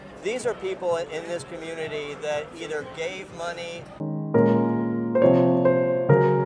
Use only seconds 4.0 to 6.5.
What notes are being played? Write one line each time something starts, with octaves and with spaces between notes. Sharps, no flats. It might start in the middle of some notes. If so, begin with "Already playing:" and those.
Already playing: D#3 G#3 C#4
A#2 G#3 C#4 A#4
C5
C3 F3 C4 C#5
C5
C#3 F#3 C#4 A#4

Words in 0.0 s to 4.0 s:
these are people in this community that either gave money